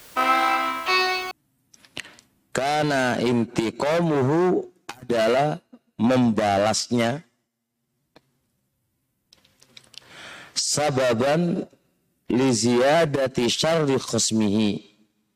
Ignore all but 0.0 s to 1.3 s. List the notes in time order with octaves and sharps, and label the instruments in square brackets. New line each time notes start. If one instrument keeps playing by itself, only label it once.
[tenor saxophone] C4 [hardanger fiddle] E4
[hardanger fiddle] F#4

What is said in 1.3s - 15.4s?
karena intiqamuhu adalah membalasnya sababan liziyadati syarri khusmihi